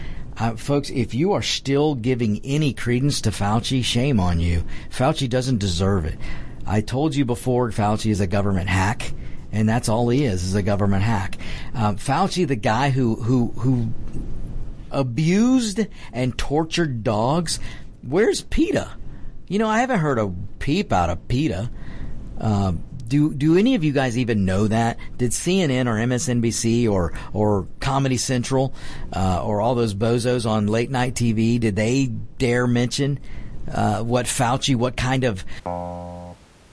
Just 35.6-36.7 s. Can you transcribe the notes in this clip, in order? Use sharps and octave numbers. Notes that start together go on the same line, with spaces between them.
F2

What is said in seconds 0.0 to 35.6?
Uh, folks, if you are still giving any credence to Fauci, shame on you. Fauci doesn't deserve it. I told you before, Fauci is a government hack, and that's all he is, is a government hack. Um, Fauci, the guy who, who, who abused and tortured dogs, where's PETA? You know, I haven't heard a peep out of PETA. Uh, do do any of you guys even know that? Did CNN or MSNBC or or Comedy Central uh, or all those bozos on late night TV did they dare mention uh, what Fauci, what kind of